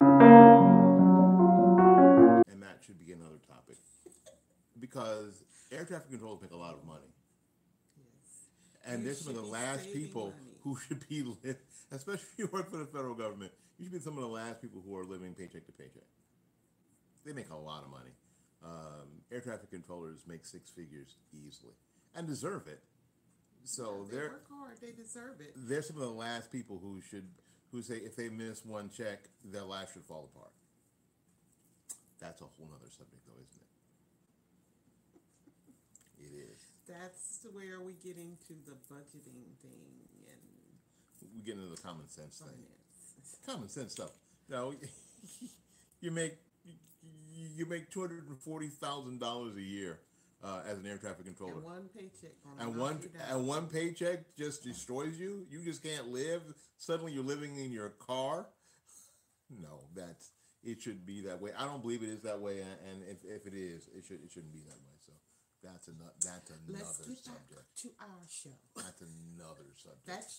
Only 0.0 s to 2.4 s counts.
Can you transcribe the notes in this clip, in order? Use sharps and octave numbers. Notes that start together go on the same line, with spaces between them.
C#3
A#3
C#3
F#3
C#4
F#3
F#3
F4
F#3
F#4
C#4
A#2